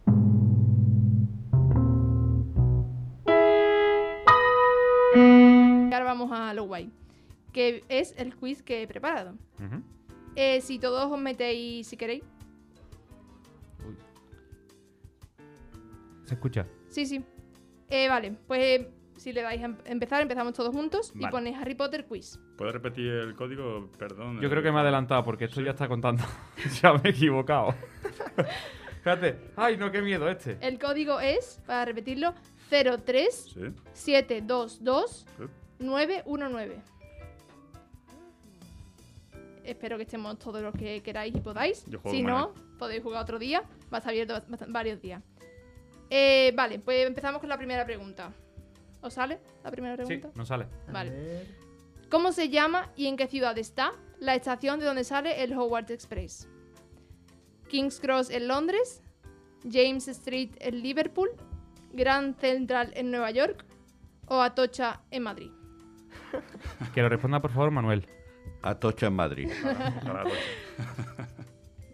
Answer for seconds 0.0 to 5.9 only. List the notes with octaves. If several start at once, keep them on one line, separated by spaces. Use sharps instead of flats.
G#2 B2 G3 G#3
E1 C3
D#2 A#2 G3 C4
B1 B2
E4 G#4
B4 B5 D#6 A#6
B3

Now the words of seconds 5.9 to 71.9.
ahora vamos a lo guay, que es el quiz que he preparado. Si todos os metéis, si queréis. Uy. ¿Se escucha? Sí, sí. Vale, pues si le dais a em- empezar, empezamos todos juntos y ponéis Harry Potter quiz. ¿Puedes repetir el código? Perdón. Yo eh, creo que me he adelantado porque esto ya está contando. ya me he equivocado. Fíjate. Ay, no, qué miedo este. El código es, para repetirlo, 03 Sí. 722 sí. 919. Espero que estemos todos los que queráis y podáis. Yo juego Si no, podéis jugar otro día. Va a estar abierto varios días. Eh, vale, pues empezamos con la primera pregunta. ¿Os sale la primera Sí, pregunta? no sale. Vale. ¿Cómo se llama y en qué ciudad está la estación de donde sale el Howard Express? King's Cross en Londres, James Street en Liverpool, Grand Central en Nueva York o Atocha en Madrid. Que lo responda, por favor, Manuel. Atocha en Madrid. Pues,